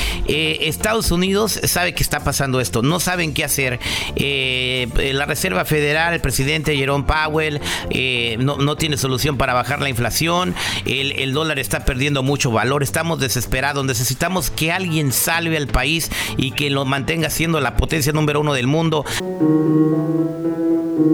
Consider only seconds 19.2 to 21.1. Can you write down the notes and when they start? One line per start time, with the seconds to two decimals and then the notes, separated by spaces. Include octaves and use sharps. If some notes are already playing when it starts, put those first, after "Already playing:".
Already playing: F#3
19.40 D#3
19.66 D#3
19.92 E3
20.18 E4
20.44 E3
20.71 E3
20.97 D#3